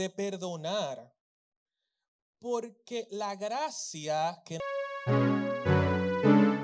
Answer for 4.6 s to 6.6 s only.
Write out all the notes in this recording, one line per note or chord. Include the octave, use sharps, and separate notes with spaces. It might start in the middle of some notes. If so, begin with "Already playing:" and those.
Already playing: C#5
B2 G#3 C#4 C#5
F#2 D3 F#3 B4
C#3 G#3 D4 A4